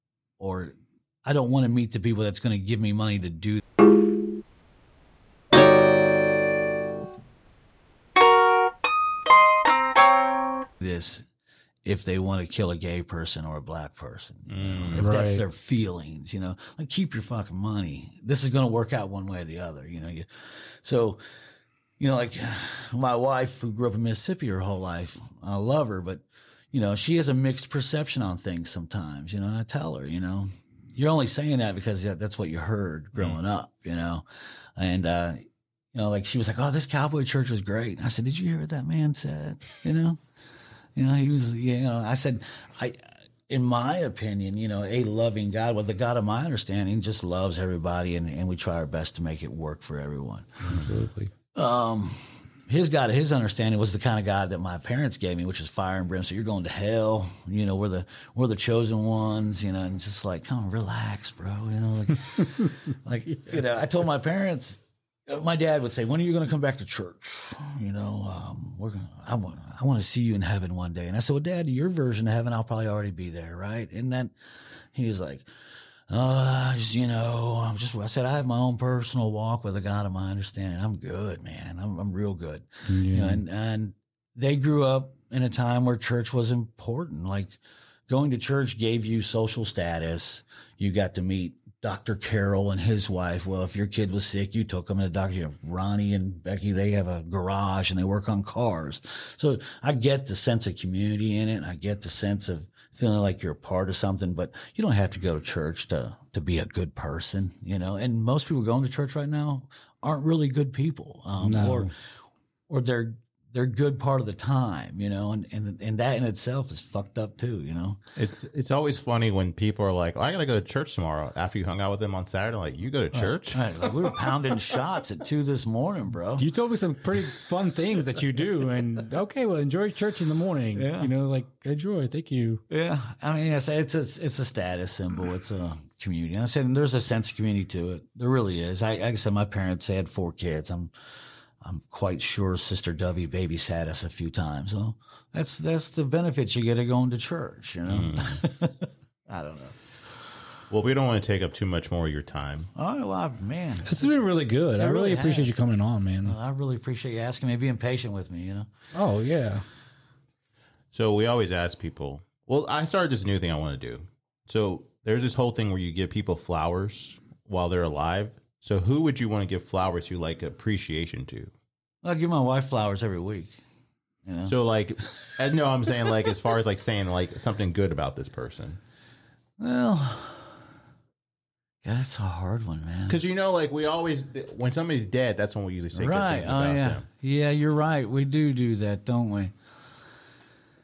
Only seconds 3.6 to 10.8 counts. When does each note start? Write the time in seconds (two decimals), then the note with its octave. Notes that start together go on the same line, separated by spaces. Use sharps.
3.79 G#3 E4 F4 G4 G#4
5.53 G1 D#4 F#4 C#5 D5 G5 D6
8.16 F#4 A#4
8.84 D#6
9.26 D#5 C6
9.65 C4 C#4 A#5
9.96 C4 C#5 G5 A#5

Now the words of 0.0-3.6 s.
or I don't want to meet the people that's going to give me money to do